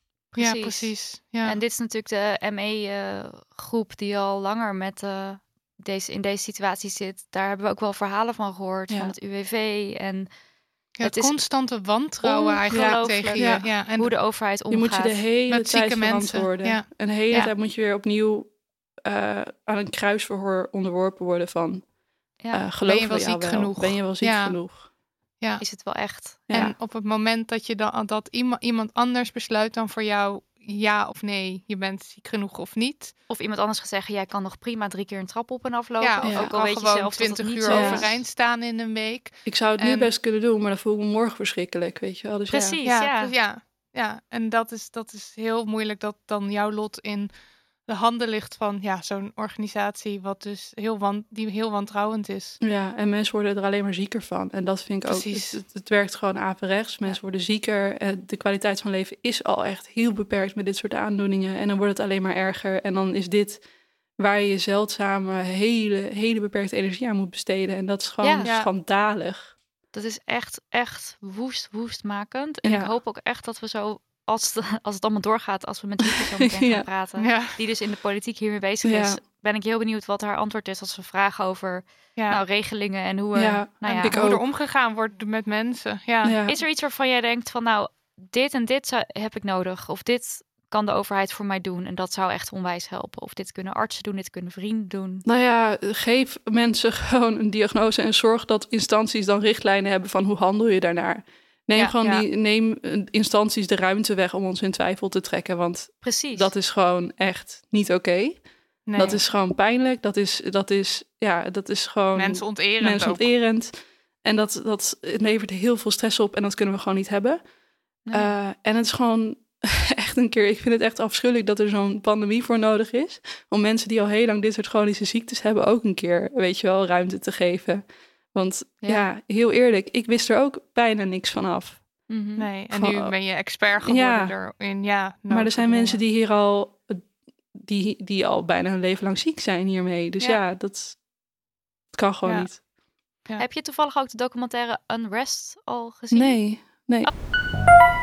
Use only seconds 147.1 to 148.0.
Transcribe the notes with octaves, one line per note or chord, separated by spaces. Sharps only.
F#6
G1
F5
B5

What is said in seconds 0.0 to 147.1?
Ja, Precies. precies. Ja. En dit is natuurlijk de ME-groep die al langer met eh, deze, in deze situatie zit. Daar hebben we ook wel verhalen van gehoord, Ja. van het UWV en Ja, het het is constante wantrouwen eigenlijk tegen je. Ja. Ja. En hoe de overheid Je omgaat. moet je de hele Met tijd zieke mensen, verantwoorden. ja. En de hele Ja. tijd moet je weer opnieuw eh, aan een kruisverhoor onderworpen worden van... ja, eh geloof Ben je wel ziek genoeg? Ben je wel ziek Ja. genoeg? ja. is het wel echt. Ja. En op het moment dat je dan dat iemand, iemand anders besluit dan voor jou ja of nee, je bent ziek genoeg of niet. Of iemand anders gaat zeggen, jij kan nog prima drie keer een trap op en aflopen. Ja, of ook al al weet je gewoon zelf dat het 20 niet uur overeind staan in een week. Ik zou het nu best kunnen doen, maar dan voel ik me morgen verschrikkelijk, weet je wel. Dus ja. Precies, Ja, ja. ja, ja. En dat is, dat is heel moeilijk dat dan jouw lot in de handen ligt van ja, zo'n organisatie wat dus heel wan, die heel wantrouwend is. Ja, en mensen worden er alleen maar zieker van. En dat vind ik ook. Precies. Het, het, het werkt gewoon averechts. Mensen worden zieker. De kwaliteit van leven is al echt heel beperkt met dit soort aandoeningen. En dan wordt het alleen maar erger. En dan is dit waar je je zeldzame, hele, hele beperkte energie aan moet besteden. En dat is gewoon. Ja. schandalig. Dat is echt, echt woest, woestmakend. En Ja. ik hoop ook echt dat we zo, als het, als het allemaal doorgaat, als we met Lieke zo meteen Ja. gaan praten, Ja, die dus in de politiek hiermee bezig is, ben ik heel benieuwd wat haar antwoord is als we vragen over ja. nou, regelingen en hoe, we, Ja, nou en hoe er omgegaan wordt met mensen. Ja. Ja. Is er iets waarvan jij denkt van nou, dit en dit zou, heb ik nodig. Of dit kan de overheid voor mij doen. En dat zou echt onwijs helpen. Of dit kunnen artsen doen, dit kunnen vrienden doen. Nou ja, geef mensen gewoon een diagnose en zorg dat instanties dan richtlijnen hebben van hoe handel je daarnaar. Neem Ja, gewoon ja. die, neem eh, instanties de ruimte weg om ons in twijfel te trekken. Want Precies. dat is gewoon echt niet oké. Nee. Dat is gewoon pijnlijk. Dat is, dat is, ja, dat is gewoon mensonterend ook. mensonterend. En dat, dat het levert heel veel stress op en dat kunnen we gewoon niet hebben. Nee. Eh, en het is gewoon echt een keer, ik vind het echt afschuwelijk dat er zo'n pandemie voor nodig is. Om mensen die al heel lang dit soort chronische ziektes hebben ook een keer, weet je wel, ruimte te geven. Want Ja. ja, heel eerlijk, ik wist er ook bijna niks van af. Mhm. Nee, en nu ben je expert geworden Ja. erin. Ja, maar er zijn mensen die hier al, die, die al bijna hun leven lang ziek zijn hiermee. Dus Ja. ja, dat, dat kan gewoon Ja. niet. Ja. Heb je toevallig ook de documentaire Unrest al gezien? Nee, nee.